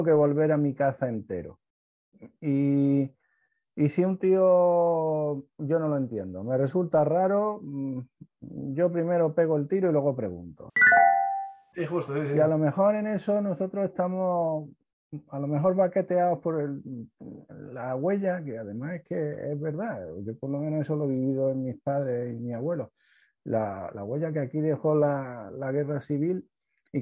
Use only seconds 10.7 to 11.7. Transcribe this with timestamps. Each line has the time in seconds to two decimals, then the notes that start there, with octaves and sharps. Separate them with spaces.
10.76 B6
10.81 F#6
10.87 A6
10.92 F5
10.97 G5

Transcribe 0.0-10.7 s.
que volver a mi casa entero. Y y si un tío, yo no lo entiendo, me resulta raro, mm, yo primero pego el tiro y luego pregunto.